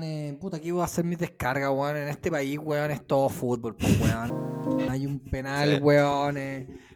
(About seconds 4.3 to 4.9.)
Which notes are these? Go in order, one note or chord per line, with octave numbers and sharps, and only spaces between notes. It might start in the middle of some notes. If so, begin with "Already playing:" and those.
Already playing: C3 D#3 A#3 C4 D#4 F4
C4 D#4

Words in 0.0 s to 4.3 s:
eh, puta, aquí voy a hacer mis descargas, weón. En este país, weón, es todo fútbol, pues, weón.